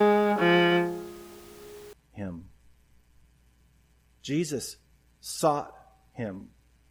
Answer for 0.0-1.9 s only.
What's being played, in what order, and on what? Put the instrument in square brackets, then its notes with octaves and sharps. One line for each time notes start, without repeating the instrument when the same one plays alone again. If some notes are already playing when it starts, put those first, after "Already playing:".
Already playing: [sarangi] G#3 [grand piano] G#4
[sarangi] F3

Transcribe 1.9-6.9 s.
him. Jesus sought him,